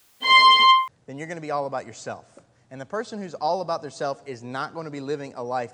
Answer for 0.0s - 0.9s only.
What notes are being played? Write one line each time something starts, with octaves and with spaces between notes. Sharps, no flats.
C6